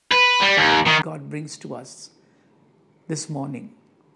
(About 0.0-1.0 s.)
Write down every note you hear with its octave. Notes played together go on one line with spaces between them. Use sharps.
B4
G3
D#2
D#3